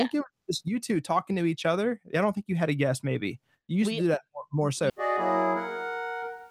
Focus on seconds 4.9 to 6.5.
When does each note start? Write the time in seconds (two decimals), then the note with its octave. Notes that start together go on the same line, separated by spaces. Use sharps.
4.99 F#4 G#4 D5 D#5
5.18 F#3 A#3 E4 G#4
5.55 A#4 F#5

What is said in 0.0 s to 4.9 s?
think it was just you two talking to each other. I don't think you had a guest. Maybe you used We- to do that more, more so.